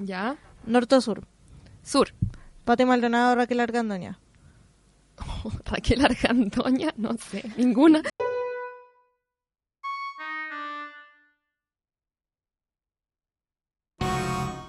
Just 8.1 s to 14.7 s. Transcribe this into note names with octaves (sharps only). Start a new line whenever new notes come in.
B4
C#6
D#4
D4
F1 C#2 A2 F3 D#4 F#4 C#6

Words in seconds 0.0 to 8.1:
Ya. Norte o sur. Sur. Pati Maldonado Raquel Argandoña. Raquel Argandoña, no sé, ninguna.